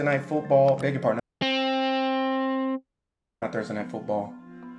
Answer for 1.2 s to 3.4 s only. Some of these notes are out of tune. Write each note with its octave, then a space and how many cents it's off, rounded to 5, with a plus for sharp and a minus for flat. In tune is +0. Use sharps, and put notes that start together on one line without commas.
C4 +20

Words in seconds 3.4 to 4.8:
not Thursday night football.